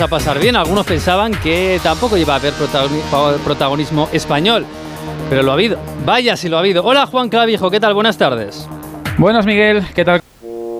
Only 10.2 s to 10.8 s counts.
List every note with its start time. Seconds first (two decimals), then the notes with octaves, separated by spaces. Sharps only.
10.43 A#2